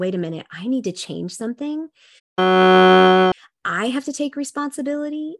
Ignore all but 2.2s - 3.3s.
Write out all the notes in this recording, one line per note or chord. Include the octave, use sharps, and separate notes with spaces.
F#3